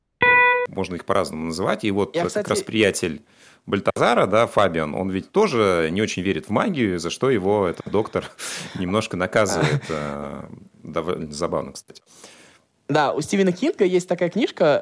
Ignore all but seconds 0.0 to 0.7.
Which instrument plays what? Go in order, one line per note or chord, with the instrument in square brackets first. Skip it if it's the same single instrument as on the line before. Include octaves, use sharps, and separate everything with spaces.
[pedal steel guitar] B4